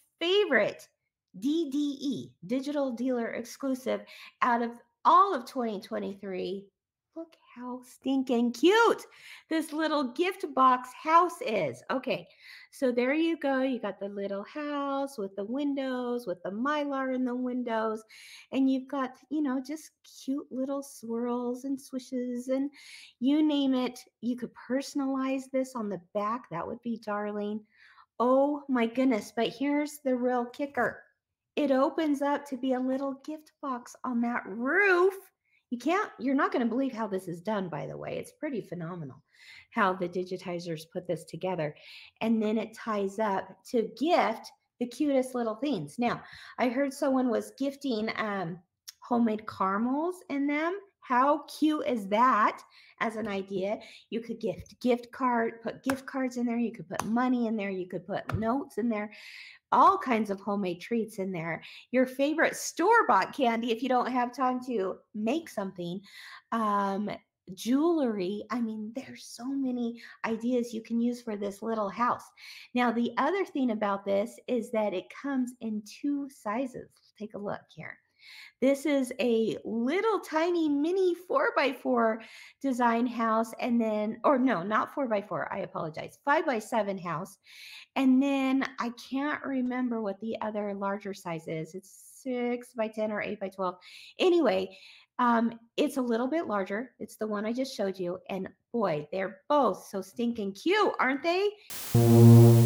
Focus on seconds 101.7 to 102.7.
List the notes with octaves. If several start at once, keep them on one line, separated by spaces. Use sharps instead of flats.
A#2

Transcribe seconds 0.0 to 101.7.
favorite DDE, Digital Dealer Exclusive, out of all of 2023. Look how stinking cute this little gift box house is. Okay, so there you go. You got the little house with the windows, with the mylar in the windows, and you've got, you know, just cute little swirls and swishes and you name it. You could personalize this on the back. That would be darling. Oh my goodness. But here's the real kicker it opens up to be a little gift box on that roof. You can't, you're not going to believe how this is done, by the way. It's pretty phenomenal how the digitizers put this together. And then it ties up to gift the cutest little things. Now, I heard someone was gifting um, homemade caramels in them how cute is that as an idea? You could gift gift card, put gift cards in there. You could put money in there. You could put notes in there. All kinds of homemade treats in there. Your favorite store bought candy if you don't have time to make something. Um, jewelry. I mean, there's so many ideas you can use for this little house. Now, the other thing about this is that it comes in two sizes. Take a look here. This is a little tiny mini 4x4 design house, and then, or no, not 4x4, I apologize, 5x7 house. And then I can't remember what the other larger size is. It's 6 by 10 or 8 by 12. Anyway, um, it's a little bit larger. It's the one I just showed you. And boy, they're both so stinking cute, aren't they?